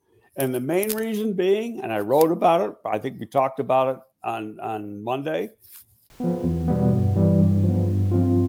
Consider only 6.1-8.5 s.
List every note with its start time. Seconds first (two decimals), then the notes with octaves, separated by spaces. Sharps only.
6.20 F3 B3
6.43 E2
6.68 B2 G3 B3
6.92 G2
7.15 E3 G3
7.39 G2
7.63 F3 B3
7.88 G2
8.11 F3 C4 F4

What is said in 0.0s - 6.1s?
And the main reason being, and I wrote about it. I think we talked about it on on Monday.